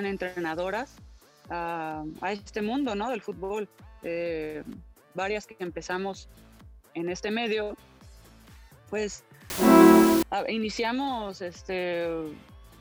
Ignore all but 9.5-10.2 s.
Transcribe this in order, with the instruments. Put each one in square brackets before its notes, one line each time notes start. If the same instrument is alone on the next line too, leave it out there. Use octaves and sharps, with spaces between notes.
[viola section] F#3 A3 C4 E4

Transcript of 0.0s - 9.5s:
entrenadoras a, este mundo ¿no? del fútbol. Eh, varias que empezamos en este medio, pues